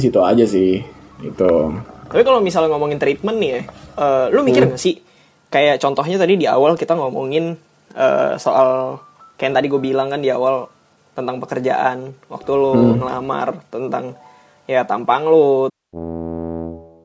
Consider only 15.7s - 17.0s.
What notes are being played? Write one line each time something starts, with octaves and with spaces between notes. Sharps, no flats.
E2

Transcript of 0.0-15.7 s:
situ aja sih itu Tapi kalau misalnya ngomongin treatment nih ya, eh, lu mikir nggak sih? Kayak contohnya tadi di awal kita ngomongin eh, soal kayak yang tadi gue bilang kan di awal tentang pekerjaan, waktu lu ngelamar, tentang ya tampang lu,